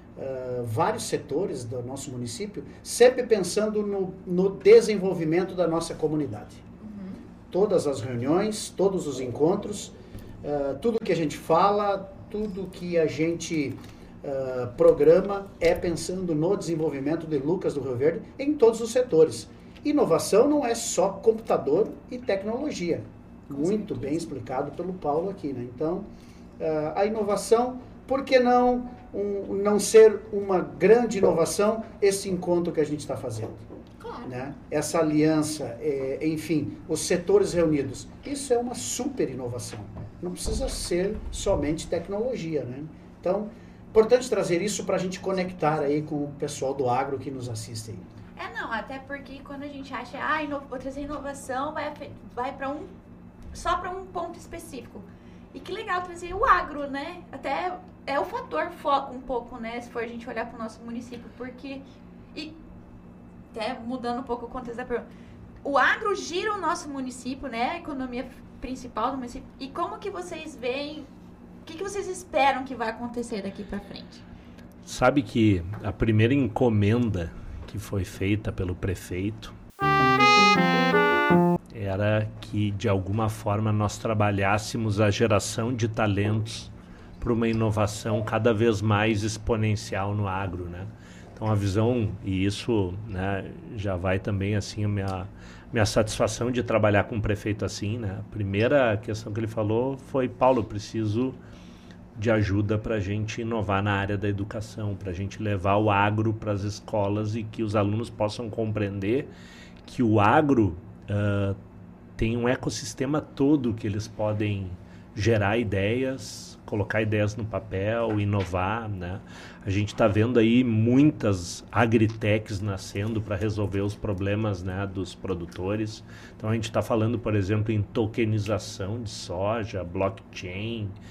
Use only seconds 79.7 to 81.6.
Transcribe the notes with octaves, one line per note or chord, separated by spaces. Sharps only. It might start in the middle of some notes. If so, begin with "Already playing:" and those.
D2 G4
C3
B3 G#4
G3
F3 C4
B3
D4 G#4
F4
F3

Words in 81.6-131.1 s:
era que de alguma forma nós trabalhássemos a geração de talentos para uma inovação cada vez mais exponencial no agro, né? Então a visão e isso, né, já vai também assim a minha minha satisfação de trabalhar com um prefeito assim, né? A primeira questão que ele falou foi Paulo, preciso de ajuda para a gente inovar na área da educação, para a gente levar o agro para as escolas e que os alunos possam compreender que o agro uh, tem um ecossistema todo que eles podem gerar ideias, colocar ideias no papel, inovar, né? A gente está vendo aí muitas agritechs nascendo para resolver os problemas né, dos produtores. Então a gente está falando, por exemplo, em tokenização de soja, blockchain,